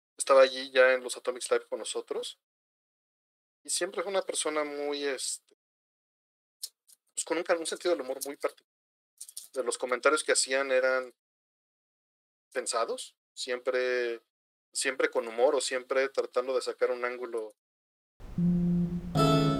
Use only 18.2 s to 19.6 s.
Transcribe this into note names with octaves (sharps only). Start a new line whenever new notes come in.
F3
C#2 D#3 E4 A4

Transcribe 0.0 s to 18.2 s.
estaba allí ya en los Atomics Live con nosotros. Y siempre fue una persona muy, este, pues con un, sentido del humor muy particular. De los comentarios que hacían eran pensados, siempre, siempre con humor o siempre tratando de sacar un ángulo